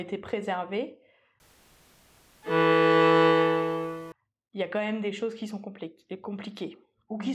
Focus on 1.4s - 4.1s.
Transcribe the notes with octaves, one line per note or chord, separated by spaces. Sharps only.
E3 A4